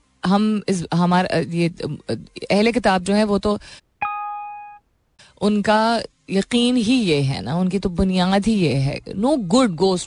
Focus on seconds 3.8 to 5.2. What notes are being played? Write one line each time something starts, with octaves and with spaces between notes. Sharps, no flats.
G#5 D#6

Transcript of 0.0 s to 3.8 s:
हम इस, हमारा, ये, अहले किताब जो है वो तो